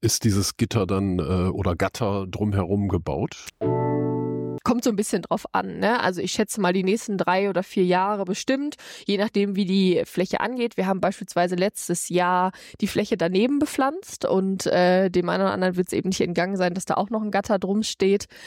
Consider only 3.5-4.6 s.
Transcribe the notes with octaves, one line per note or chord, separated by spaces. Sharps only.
B2 F3 D4 F#4 A4 E5